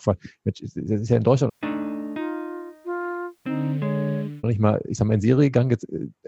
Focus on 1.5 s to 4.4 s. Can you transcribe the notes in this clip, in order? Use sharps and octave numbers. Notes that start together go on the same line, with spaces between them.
A3 D4 D#4
D#4 F4
F4
D3 C4 D#4
G#3 C#5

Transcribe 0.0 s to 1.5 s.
gefragt, Mensch, das ist ja in Deutschland